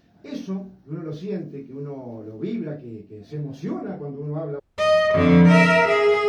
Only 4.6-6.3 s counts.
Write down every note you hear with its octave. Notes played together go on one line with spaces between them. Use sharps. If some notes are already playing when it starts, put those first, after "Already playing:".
D#5
F2 D3
A#4 E5
G#4